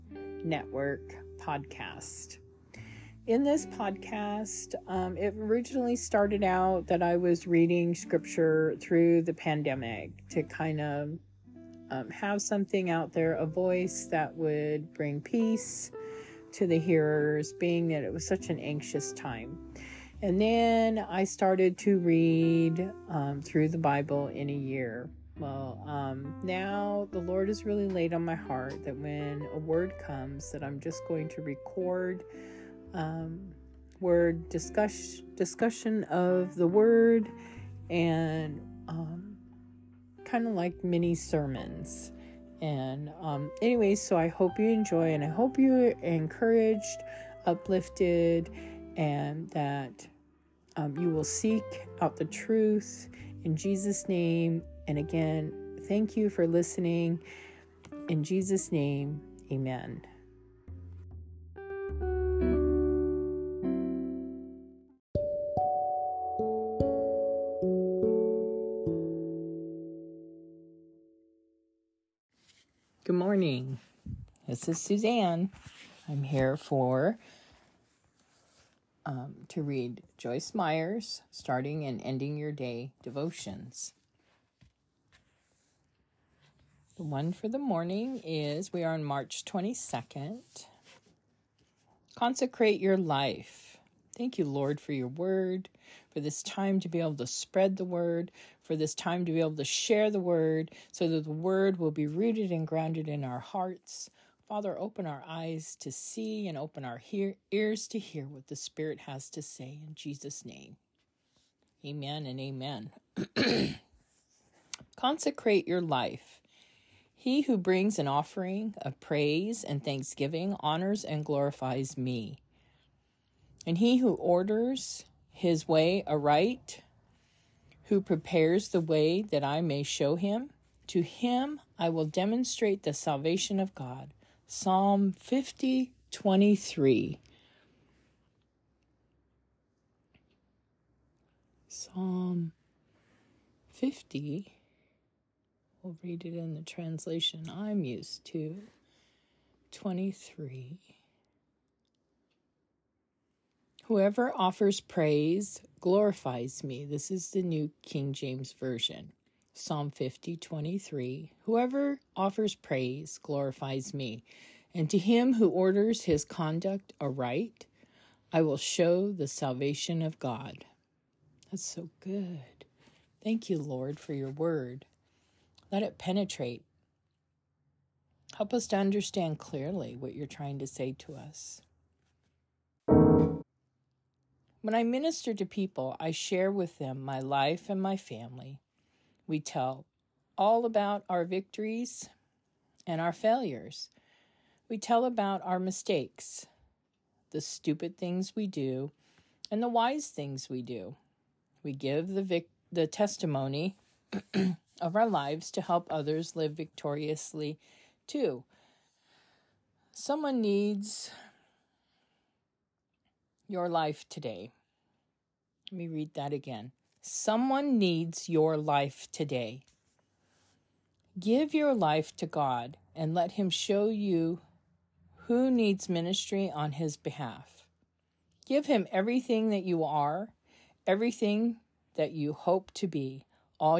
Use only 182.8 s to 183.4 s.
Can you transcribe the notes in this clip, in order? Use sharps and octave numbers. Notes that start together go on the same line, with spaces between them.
F#1 E2 D#3 A3 D#4